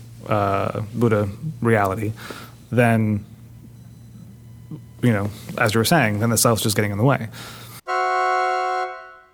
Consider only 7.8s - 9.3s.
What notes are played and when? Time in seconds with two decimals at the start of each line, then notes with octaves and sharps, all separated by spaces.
7.88 F#4 C5 E5 C#6 F6